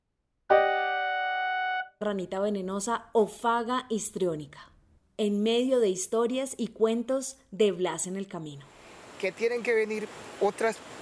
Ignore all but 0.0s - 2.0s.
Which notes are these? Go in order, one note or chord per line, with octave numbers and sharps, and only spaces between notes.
G4 D5 D#5 F#5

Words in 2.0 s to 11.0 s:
ranita venenosa Ofaga histriónica, en medio de historias y cuentos de Blas en el camino. Que tienen que venir otras